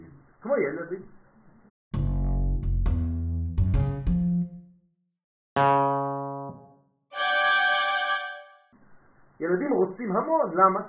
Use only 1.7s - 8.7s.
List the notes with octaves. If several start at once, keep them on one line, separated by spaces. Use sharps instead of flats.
F#1
F1
E2
F#2
C#3
F3
C#3
D5 F#5 G5 D6 G6 G#6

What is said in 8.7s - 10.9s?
ילדים רוצים המון, למה?